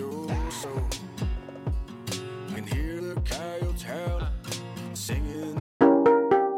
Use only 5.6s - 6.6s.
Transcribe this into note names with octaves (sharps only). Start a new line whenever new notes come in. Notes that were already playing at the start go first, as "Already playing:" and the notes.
C#4 E4 G4 A#4
A#4
G4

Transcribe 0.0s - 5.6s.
your soul. Can hear the coyotes howl, singing